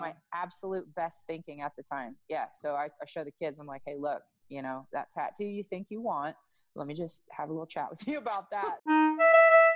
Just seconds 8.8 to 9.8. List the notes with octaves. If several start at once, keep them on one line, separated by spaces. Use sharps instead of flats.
D#4
E5
E5
E5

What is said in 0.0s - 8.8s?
my absolute best thinking at the time. Yeah. So I, I show the kids, I'm like, hey, look, you know, that tattoo you think you want, let me just have a little chat with you about that.